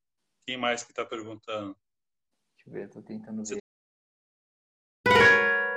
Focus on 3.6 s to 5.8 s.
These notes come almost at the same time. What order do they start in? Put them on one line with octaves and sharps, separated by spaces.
B4 F#5 A#4 C#5